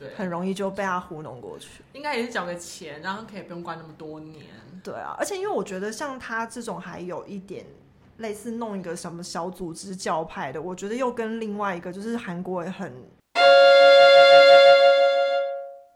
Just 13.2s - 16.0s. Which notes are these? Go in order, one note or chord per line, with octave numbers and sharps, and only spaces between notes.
C#5 F5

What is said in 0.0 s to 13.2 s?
很容易就被他糊弄过去，应该也是缴个钱，然后可以不用关那么多年。对啊，而且因为我觉得像他这种还有一点。类似弄一个什么小组织教派的，我觉得又跟另外一个就是韩国也很